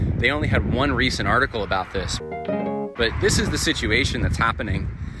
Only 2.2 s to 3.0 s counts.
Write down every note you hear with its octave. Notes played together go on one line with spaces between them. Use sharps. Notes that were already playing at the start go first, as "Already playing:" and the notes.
Already playing: D#2
F5
C#3 G#3 D#5
C5
C#5